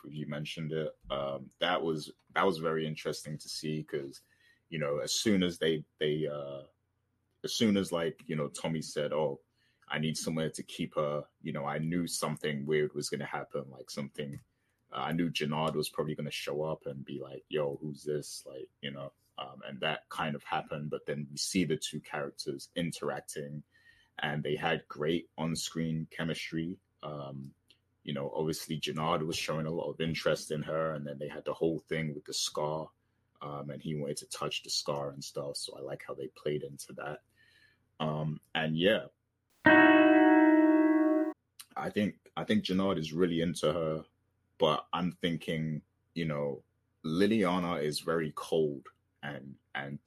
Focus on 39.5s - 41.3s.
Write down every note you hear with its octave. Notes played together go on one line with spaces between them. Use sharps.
D#4 E4 F#4